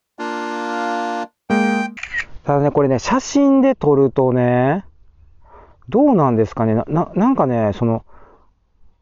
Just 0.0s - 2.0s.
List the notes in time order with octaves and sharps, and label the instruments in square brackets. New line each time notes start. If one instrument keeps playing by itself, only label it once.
[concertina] A#3 D4 F4
[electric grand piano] G#3 A#3 [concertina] G5